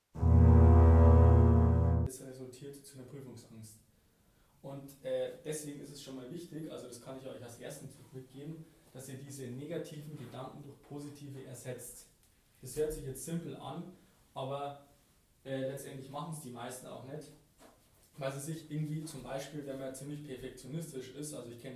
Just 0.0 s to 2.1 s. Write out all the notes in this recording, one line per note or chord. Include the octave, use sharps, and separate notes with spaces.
E2 A#2